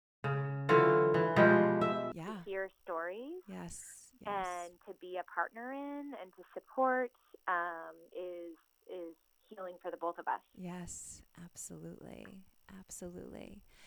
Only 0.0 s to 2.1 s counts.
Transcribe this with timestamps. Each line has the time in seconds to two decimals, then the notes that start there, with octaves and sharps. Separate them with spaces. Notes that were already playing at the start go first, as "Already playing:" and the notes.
0.24 C#3
0.69 D3 E3 F#3 F4
1.14 E3
1.36 B2 F3 G3 G#3
1.81 E5